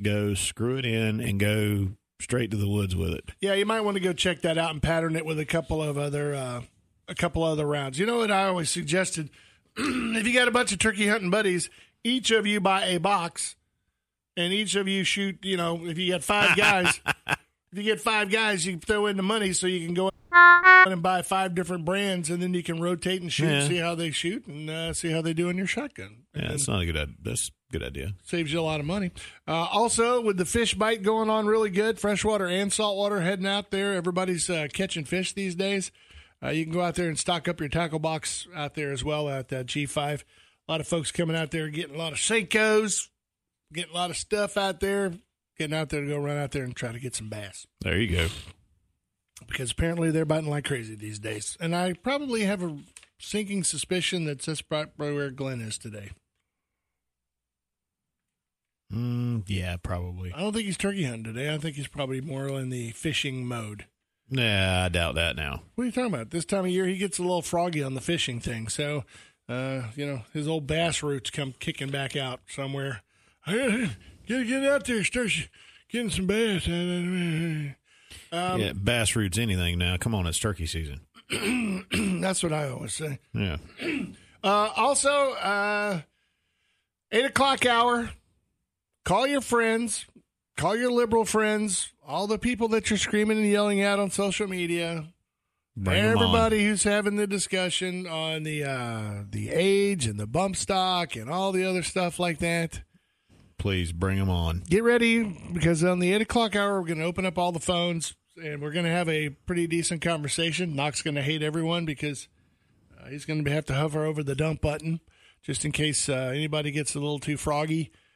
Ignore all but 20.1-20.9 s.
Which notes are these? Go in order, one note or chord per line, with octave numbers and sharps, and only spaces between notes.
F4
F#4